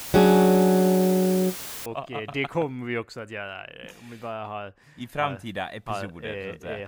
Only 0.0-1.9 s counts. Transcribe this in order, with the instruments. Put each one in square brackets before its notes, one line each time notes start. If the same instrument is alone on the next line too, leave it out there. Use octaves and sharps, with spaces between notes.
[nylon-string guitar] F#3 C#4 D4 G#4